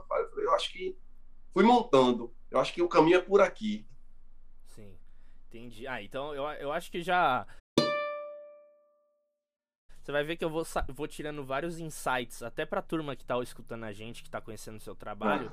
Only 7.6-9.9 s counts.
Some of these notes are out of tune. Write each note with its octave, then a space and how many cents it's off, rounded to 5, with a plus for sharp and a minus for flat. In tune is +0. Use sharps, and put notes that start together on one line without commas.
D5 +5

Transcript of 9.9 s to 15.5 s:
Você vai ver que eu vou, vou tirando vários insights, até pra turma que tá escutando a gente, que tá conhecendo o seu trabalho.